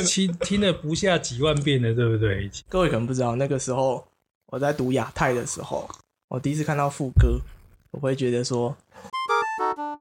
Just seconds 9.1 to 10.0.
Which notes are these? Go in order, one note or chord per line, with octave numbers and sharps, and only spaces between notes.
C6
G#4 A#4 D6
A5
D#4 F#4 A4
D4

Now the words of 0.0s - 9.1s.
听听了不下几万遍了，对不对？各位可能不知道，那个时候我在读亚太的时候，我第一次看到副歌，我会觉得说，